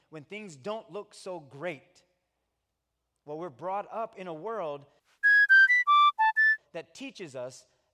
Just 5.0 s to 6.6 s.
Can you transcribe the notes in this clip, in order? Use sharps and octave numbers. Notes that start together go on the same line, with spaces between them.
G#6
G6
B6
D6
A5
A6